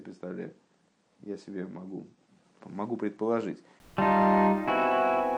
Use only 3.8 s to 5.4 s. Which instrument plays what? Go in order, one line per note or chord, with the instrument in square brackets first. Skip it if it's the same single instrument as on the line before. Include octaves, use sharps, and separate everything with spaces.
[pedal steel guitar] G3 D#4 [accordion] F4 A5 C6
[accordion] B3 C4 G#5 [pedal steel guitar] E4 F#4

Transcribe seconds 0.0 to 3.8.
представляю, я себе могу могу предположить.